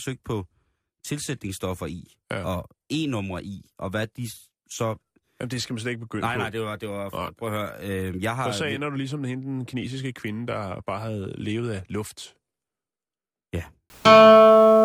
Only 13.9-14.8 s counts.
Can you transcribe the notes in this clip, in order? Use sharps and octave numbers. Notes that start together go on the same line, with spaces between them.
A3